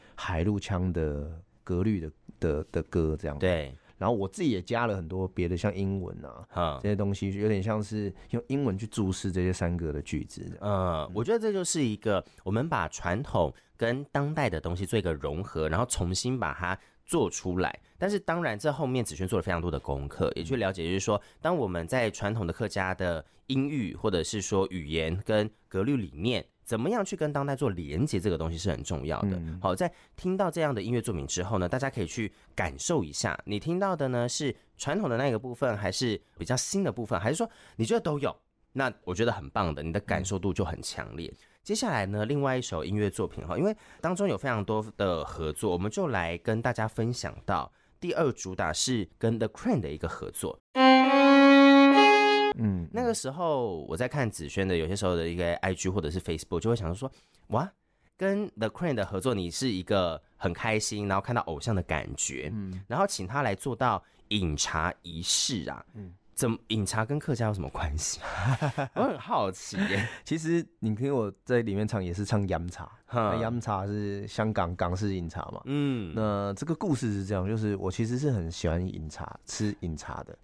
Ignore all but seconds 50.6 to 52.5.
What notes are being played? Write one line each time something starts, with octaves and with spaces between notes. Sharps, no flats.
C4
C#4
G#4